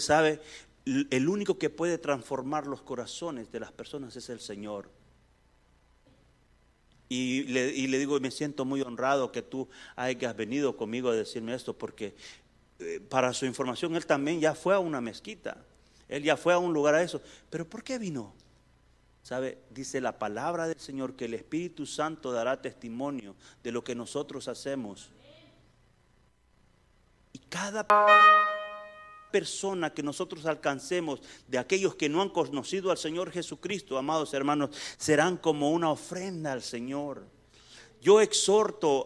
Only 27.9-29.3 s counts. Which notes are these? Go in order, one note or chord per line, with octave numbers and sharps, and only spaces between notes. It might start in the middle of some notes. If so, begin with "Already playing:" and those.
Already playing: G#3
D#5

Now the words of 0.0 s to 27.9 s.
sabe, el único que puede transformar los corazones de las personas es el Señor. Y le, y digo, me siento muy honrado que tú hayas venido conmigo a decirme esto, porque eh, para su información, él también ya fue a una mezquita, él ya fue a un lugar a eso. Pero ¿por qué vino? ¿Sabe? Dice la palabra del Señor que el Espíritu Santo dará testimonio de lo que nosotros hacemos. Cada